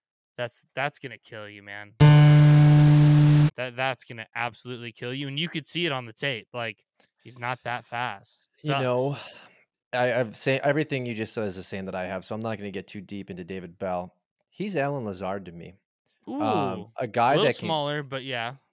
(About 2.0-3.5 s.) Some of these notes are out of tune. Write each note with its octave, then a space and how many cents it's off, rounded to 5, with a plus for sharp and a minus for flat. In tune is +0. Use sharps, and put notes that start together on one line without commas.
D3 +20